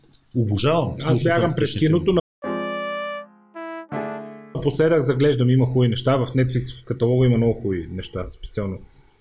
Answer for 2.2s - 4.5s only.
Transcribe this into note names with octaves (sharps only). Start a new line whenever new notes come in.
F3 G#3 C4 D5
E4
D3 A3 D4 E4 G#4